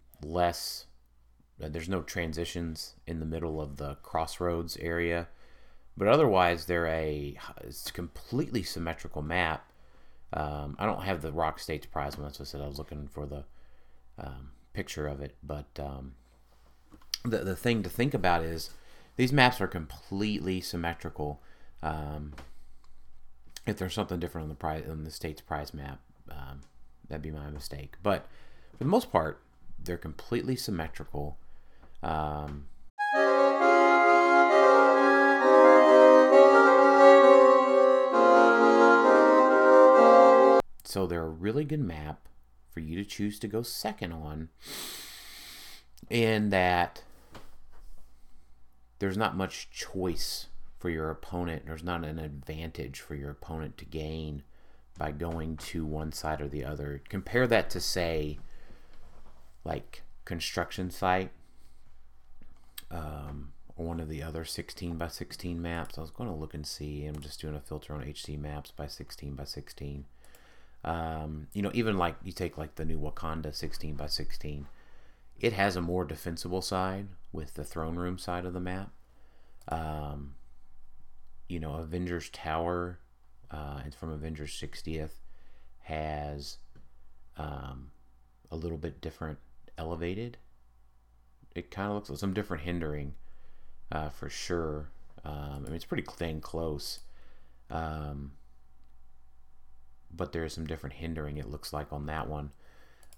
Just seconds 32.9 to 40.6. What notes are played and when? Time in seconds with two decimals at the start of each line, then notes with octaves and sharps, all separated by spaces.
32.99 G#5
33.14 C#4 G4 D#5
33.26 C5
33.37 C#5
33.60 C#4 F4 G#4 F5
34.04 C#4 F4 G#4
34.49 C#4 G4 D#5
34.62 C5
34.73 A#4
34.84 C5
34.95 C#4 G4 G#5
35.40 C4 D#4 G4 A#5
35.52 G#5
35.64 F5
35.74 D#5
35.86 C4 D#4 G4
36.31 C#4 G4 C#5
36.53 A#4
36.65 C5
36.77 C#4 G4
36.99 C#5
37.21 C4 G4 C#5
37.67 C4 G4
38.12 A#3 C#4 F4 G#4 C5
38.35 A#4
38.57 A#3 C#4 F4 G#4
38.80 A#4
39.03 C4 D#4 G4 C5
39.14 C5
39.37 C5
39.48 C4 D#4 G4 A#4
39.71 C5
39.93 A#3 C#4 G4 C5
40.38 A#3 C#4 G4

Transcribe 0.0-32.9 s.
less. Uh, there's no transitions in the middle of the crossroads area, but otherwise they're a it's a completely symmetrical map. Um, I don't have the Rock States prize one. What I said I was looking for the um, picture of it. But um, the the thing to think about is these maps are completely symmetrical. Um, if there's something different on the prize on the state's prize map, um, that'd be my mistake. But for the most part, they're completely symmetrical. Um,